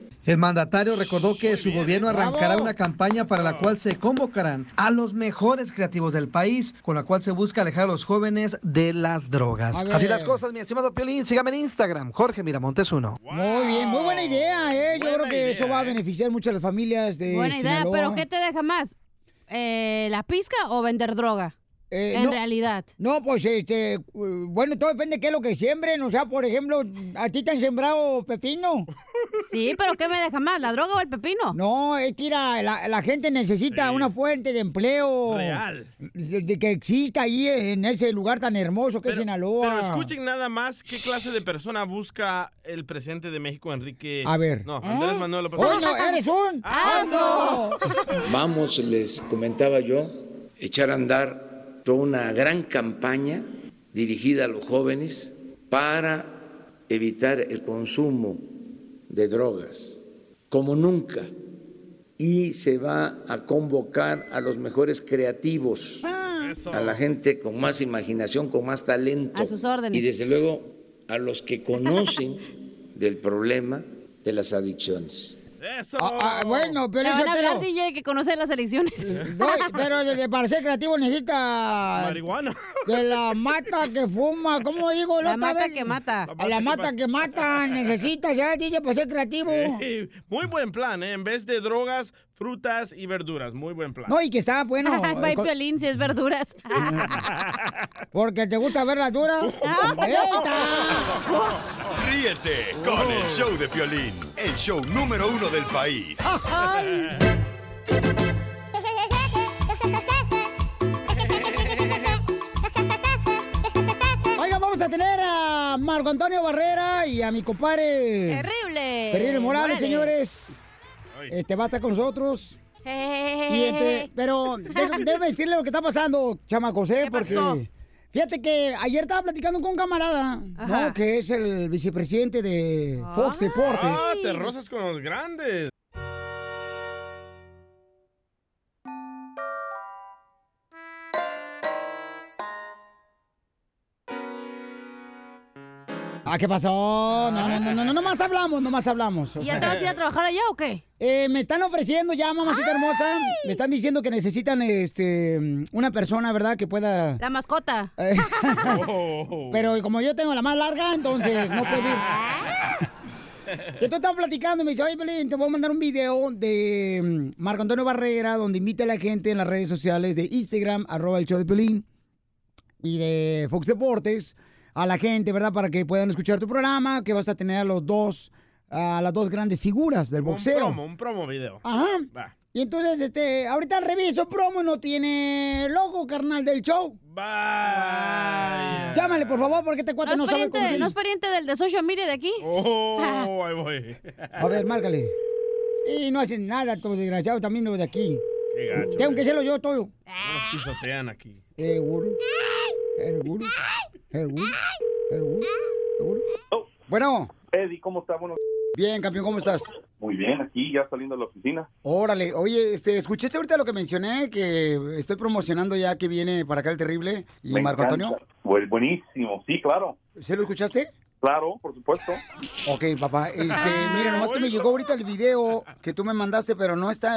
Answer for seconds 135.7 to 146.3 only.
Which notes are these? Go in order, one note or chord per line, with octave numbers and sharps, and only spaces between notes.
F2 C3 F#4 A#4 D5 A#5
C4 A5
C#5 E5 D6 F6 A#6
G5 B5
E4
D4 C5 D#5 F5
D#3 E4 C5 D5 D#5
G#3 A#5
B3 C#4 F#4 A#4 B4
C#3
E3 F3 G#3 C#4 D#4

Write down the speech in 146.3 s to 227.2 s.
Ah, ¿qué pasó? No, no, no, no, no, nomás hablamos, nomás hablamos. ¿Y ya te vas a ir a trabajar allá o qué? Eh, me están ofreciendo ya, mamacita hermosa. Me están diciendo que necesitan este una persona, ¿verdad? Que pueda. La mascota. Eh, Oh. Pero como yo tengo la más larga, entonces no puedo ir. Yo estaba platicando y me dice, oye, Belén, te voy a mandar un video de mm, Marco Antonio Barrera, donde invita a la gente en las redes sociales de Instagram, arroba el show de Pelín, y de Fox Deportes, a la gente, ¿verdad? Para que puedan escuchar tu programa, que vas a tener a los dos, a las dos grandes figuras del Un boxeo. promo, un promo video. Ajá. Va. Y entonces, este, ahorita reviso promo y no tiene logo, carnal, del show. Vaya. Llámale, por favor, porque este ¿No cuate es, no, sabe cómo- ¿No es pariente del de social media de aquí? Oh, ahí voy. A ver, márcale. Y no hacen nada, todo desgraciado, también los de aquí. Qué gacho. Tengo que eh. hacerlo yo todo. Nos pisotean aquí. Seguro. Seguro. Seguro. Seguro. Seguro. Bueno, Eddie, ¿cómo está? Bueno, bien, campeón, ¿cómo estás? muy bien, aquí ya saliendo de la oficina. Órale, oye, este, ¿escuchaste ahorita lo que mencioné? Que estoy promocionando ya que viene para acá el terrible y Me Marco encanta. Antonio. Bu- buenísimo, sí, claro, ¿Sí lo escuchaste? claro, por supuesto. Ok, papá, este, mira, nomás que me llegó ahorita el video que tú me mandaste, pero no está